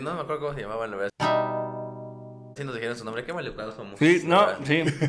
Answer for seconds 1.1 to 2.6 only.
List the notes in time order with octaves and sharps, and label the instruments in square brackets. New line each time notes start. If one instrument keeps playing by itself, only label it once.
[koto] B2 G3 D#4 E5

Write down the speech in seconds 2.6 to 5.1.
Sí nos dijeron su nombre. Qué maleducados somos. Sí, no, verdad. sí.